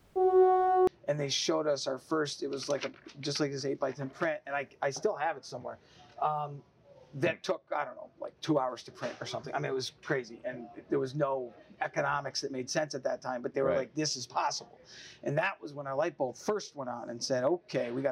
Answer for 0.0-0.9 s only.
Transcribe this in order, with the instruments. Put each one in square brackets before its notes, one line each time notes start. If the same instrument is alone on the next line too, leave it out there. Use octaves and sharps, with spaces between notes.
[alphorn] F#4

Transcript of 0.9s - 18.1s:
And they showed us our first it was like a just like this 8 by 10 print and i, I still have it somewhere. Um, that took i don't know like two hours to print or something. I mean it was crazy. And there was no economics that made sense at that time but they were Right. like this is possible. And that was when our light bulb first went on and said okay we got